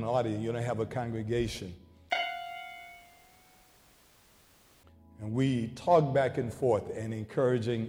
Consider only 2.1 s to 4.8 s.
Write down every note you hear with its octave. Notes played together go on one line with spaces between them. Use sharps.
F5 F#5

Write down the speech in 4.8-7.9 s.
And we talked back and forth and encouraging